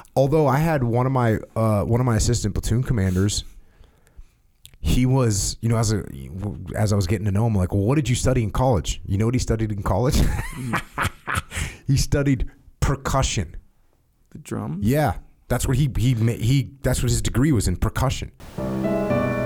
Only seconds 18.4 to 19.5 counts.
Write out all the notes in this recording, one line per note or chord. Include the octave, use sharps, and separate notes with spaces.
C2 D5
G#3 E5
B2 D5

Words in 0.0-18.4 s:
Although I had one of my uh, one of my assistant platoon commanders. He was, you know, as a as I was getting to know him, like, well, what did you study in college? You know what he studied in college? he studied percussion. The drum. Yeah, that's what he he he. That's what his degree was in percussion.